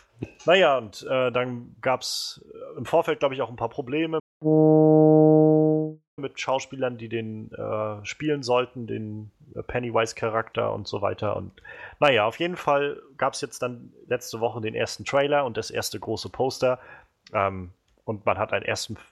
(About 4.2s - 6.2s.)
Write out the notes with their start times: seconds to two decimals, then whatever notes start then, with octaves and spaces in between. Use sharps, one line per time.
4.44 D#3